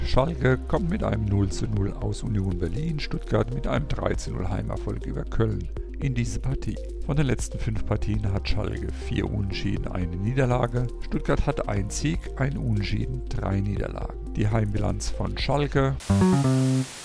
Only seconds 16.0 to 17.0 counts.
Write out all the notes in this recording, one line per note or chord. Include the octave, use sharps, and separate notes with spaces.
G2
F#3
C#3
C3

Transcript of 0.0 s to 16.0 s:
Schalke kommt mit einem 0 zu 0 aus Union Berlin, Stuttgart mit einem 3 zu 0 Heimerfolg über Köln in diese Partie. Von den letzten fünf Partien hat Schalke vier Unentschieden, eine Niederlage. Stuttgart hat ein Sieg, ein Unentschieden, drei Niederlagen. Die Heimbilanz von Schalke.